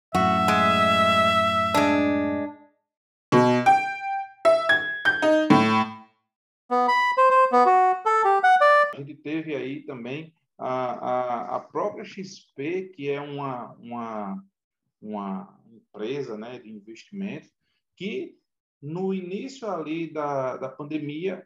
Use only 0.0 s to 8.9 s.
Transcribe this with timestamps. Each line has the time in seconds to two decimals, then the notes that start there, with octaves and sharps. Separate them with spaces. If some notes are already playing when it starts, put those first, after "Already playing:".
0.15 F#2 A2 F#4 E5
0.48 G#3
1.74 G#3 D4
3.32 B2
3.66 G5
4.45 E5
4.69 G#6
5.05 G6
5.22 D#4
5.50 A2
6.71 B3
6.88 B5
7.17 C5
7.30 C5
7.52 B3
7.66 F#4
8.06 A4
8.24 G4
8.43 F#5
8.61 D5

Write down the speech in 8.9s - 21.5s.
gente teve aí também a, a, a própria XP, que é uma, uma, uma empresa né, de investimento, que no início ali da, da pandemia